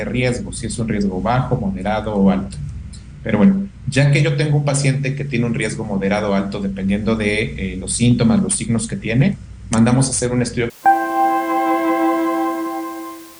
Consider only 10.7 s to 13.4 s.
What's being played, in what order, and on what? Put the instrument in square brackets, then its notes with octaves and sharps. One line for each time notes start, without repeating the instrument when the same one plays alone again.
[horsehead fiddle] E4 C5 [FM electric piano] G5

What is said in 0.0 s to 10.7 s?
riesgo, si es un riesgo bajo, moderado o alto. Pero bueno, ya que yo tengo un paciente que tiene un riesgo moderado o alto, dependiendo de eh, los síntomas, los signos que tiene, mandamos a hacer un estudio